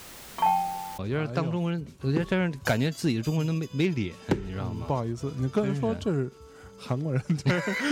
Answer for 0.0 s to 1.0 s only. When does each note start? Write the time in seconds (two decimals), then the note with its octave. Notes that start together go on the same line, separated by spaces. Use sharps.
0.38 C#6
0.42 A5
0.46 G5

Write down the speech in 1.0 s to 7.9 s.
我觉得当中国人，我觉得真是感觉自己的中国人都没没脸，你知道吗？不好意思，你刚才说这是韩国人，